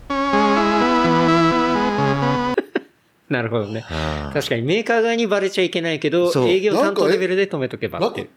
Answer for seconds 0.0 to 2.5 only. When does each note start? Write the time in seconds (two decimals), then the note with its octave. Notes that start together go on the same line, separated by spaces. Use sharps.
0.10 C#4
0.33 G#3
0.56 E4
0.81 B3
1.04 E3
1.28 E4
1.52 B3
1.75 G#3
1.98 C#3
2.22 B3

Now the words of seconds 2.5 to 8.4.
なるほどね確かにメーカー側にバレちゃいけないけど、営業担当レベルで止めとけばってい楽う。